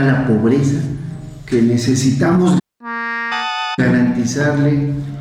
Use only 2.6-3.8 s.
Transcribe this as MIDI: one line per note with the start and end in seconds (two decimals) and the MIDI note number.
2.83 3.40 58
3.32 3.74 78
3.32 3.74 81
3.32 3.74 87